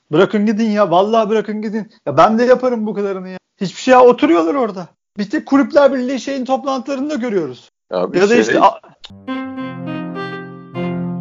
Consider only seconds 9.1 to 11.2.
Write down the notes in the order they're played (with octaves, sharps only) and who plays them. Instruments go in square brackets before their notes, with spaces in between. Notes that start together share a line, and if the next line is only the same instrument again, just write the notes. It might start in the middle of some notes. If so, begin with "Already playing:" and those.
Already playing: [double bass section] G2
[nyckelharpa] C4
[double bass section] C3 F3 [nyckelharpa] C4
[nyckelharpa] D#4
G4
[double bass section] C3 F3 [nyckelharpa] F4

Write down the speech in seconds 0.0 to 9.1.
Bırakın gidin ya. Vallahi bırakın gidin. Ya ben de yaparım bu kadarını ya. Hiçbir şey oturuyorlar orada. Biz de kulüpler birliği şeyin toplantılarında görüyoruz. Ya, ya da şey, işte